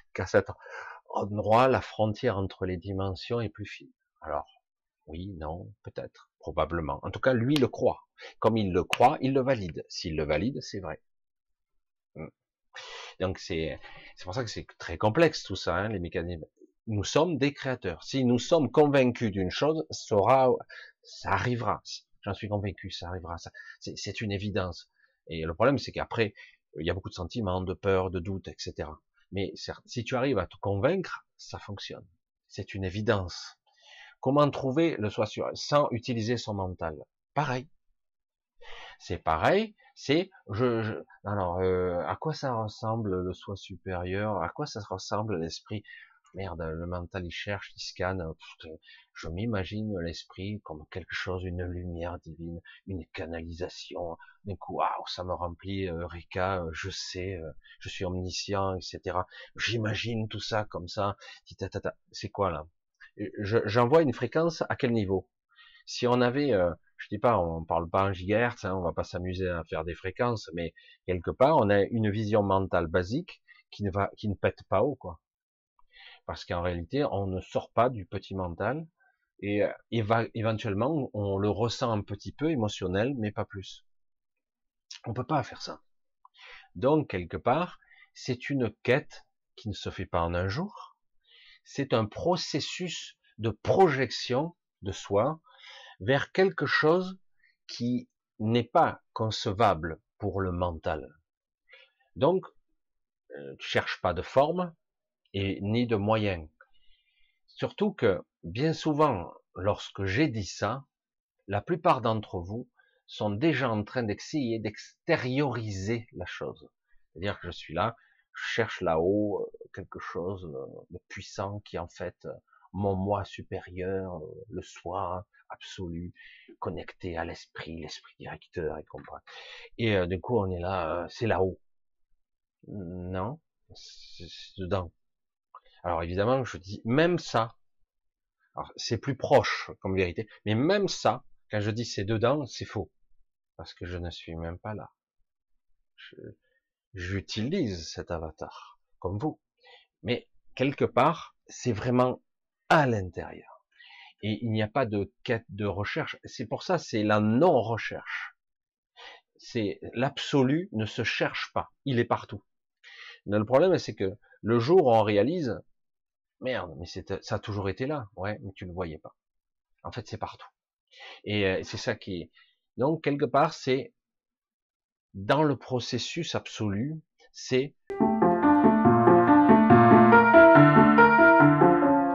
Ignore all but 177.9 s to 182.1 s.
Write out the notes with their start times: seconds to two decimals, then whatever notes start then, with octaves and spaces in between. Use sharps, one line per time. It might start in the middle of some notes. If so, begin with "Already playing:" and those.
Already playing: G4
178.00 A3
178.22 F3
178.43 D4
178.64 A3
178.85 A#2
179.07 F3
179.27 D4
179.49 A3
179.70 A#2
179.91 A3
180.12 A#4
180.34 E4
180.55 D3
180.76 A3
180.98 A#4
181.18 E4
181.40 D3
181.61 F3
181.82 C#4